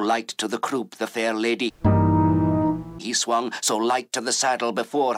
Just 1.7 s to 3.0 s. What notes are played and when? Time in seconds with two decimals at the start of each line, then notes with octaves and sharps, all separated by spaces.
1.84 A#1 G2 E3 G3 A#3 D#4